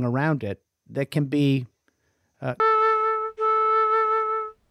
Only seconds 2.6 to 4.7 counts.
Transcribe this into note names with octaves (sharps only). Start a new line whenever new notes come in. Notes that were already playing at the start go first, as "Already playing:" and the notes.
Already playing: A4
A4